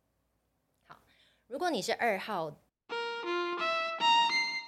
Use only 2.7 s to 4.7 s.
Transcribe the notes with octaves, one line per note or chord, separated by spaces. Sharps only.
A#4
F4
E5
A#5
C7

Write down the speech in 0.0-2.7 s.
好，如果你是二号。